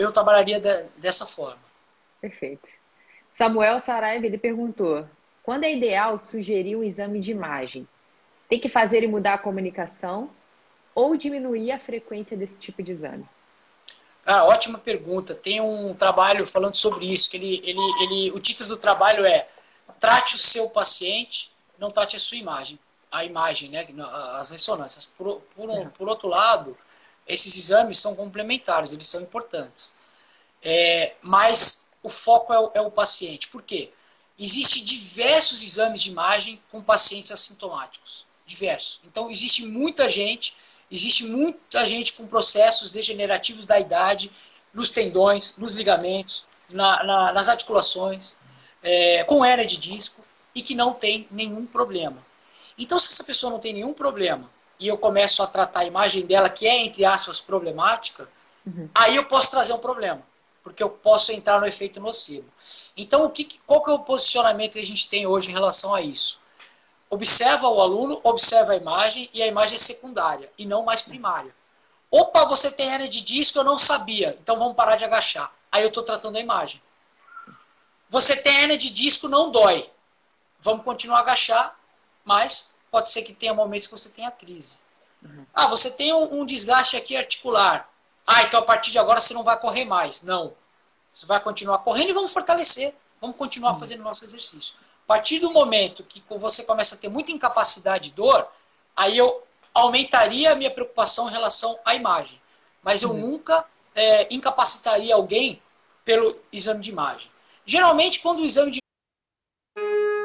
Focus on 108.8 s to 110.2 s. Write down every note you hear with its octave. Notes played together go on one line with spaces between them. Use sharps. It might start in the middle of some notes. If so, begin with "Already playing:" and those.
G#4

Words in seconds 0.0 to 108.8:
eu, trabalharia de, dessa forma. Perfeito. Samuel Saraiva ele perguntou: quando é ideal sugerir um exame de imagem? Tem que fazer e mudar a comunicação ou diminuir a frequência desse tipo de exame? Ah, ótima pergunta. Tem um trabalho falando sobre isso, que ele, ele, ele, o título do trabalho é Trate o seu paciente, não trate a sua imagem. A imagem, né? As ressonâncias. Por, por, um, por outro lado, esses exames são complementares, eles são importantes. É, mas o foco é o, é o paciente. Por quê? Existem diversos exames de imagem com pacientes assintomáticos. Diversos. Então, existe muita gente, existe muita gente com processos degenerativos da idade, nos tendões, nos ligamentos, na, na, nas articulações, é, com hernia de disco, e que não tem nenhum problema. Então, se essa pessoa não tem nenhum problema, e eu começo a tratar a imagem dela, que é, entre aspas, problemática, uhum. aí eu posso trazer um problema porque eu posso entrar no efeito nocivo. Então, o que, qual que é o posicionamento que a gente tem hoje em relação a isso? Observa o aluno, observa a imagem, e a imagem é secundária, e não mais primária. Opa, você tem hernia de disco, eu não sabia, então vamos parar de agachar. Aí eu estou tratando a imagem. Você tem hernia de disco, não dói. Vamos continuar a agachar, mas pode ser que tenha momentos que você tenha crise. Uhum. Ah, você tem um, um desgaste aqui articular. Ah, então a partir de agora você não vai correr mais. Não. Você vai continuar correndo e vamos fortalecer. Vamos continuar uhum. fazendo nosso exercício. A partir do momento que você começa a ter muita incapacidade e dor, aí eu aumentaria a minha preocupação em relação à imagem. Mas eu uhum. nunca é, incapacitaria alguém pelo exame de imagem. Geralmente, quando o exame de